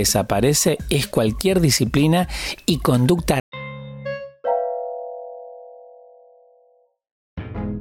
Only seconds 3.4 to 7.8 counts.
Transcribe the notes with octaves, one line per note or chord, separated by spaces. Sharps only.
C#2 C5
C#5
B4 C#5 E5 F5 G5 A#5
F2 G#2 B2
E1 E2 G#2 G#3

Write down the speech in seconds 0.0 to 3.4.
desaparece es cualquier disciplina y conducta